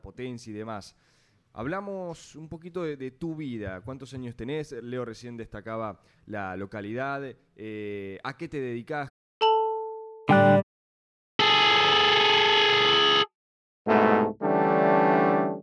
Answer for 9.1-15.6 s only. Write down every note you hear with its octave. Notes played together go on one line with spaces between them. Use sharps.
A4 A5 F#7
A2 D3 G3 D5 G5 F#6
G#4 A4
C2 G#2 B2 A3
D3 E3 G3 A3 C#4 D4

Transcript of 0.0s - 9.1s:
potencia y demás. Hablamos un poquito de, tu vida, cuántos años tenés, Leo recién destacaba la localidad, eh, a qué te dedicás,